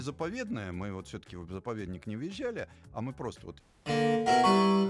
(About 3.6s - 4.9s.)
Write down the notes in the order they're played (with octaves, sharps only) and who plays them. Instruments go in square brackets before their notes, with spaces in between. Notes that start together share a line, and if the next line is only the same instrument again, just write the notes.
[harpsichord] D3 A#3
[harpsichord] B2 E4 A#4 [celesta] F#5
[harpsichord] G3 E4 B4 [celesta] A#5 C#6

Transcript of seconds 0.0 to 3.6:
заповедная. Мы вот все-таки в заповедник не въезжали, а мы просто вот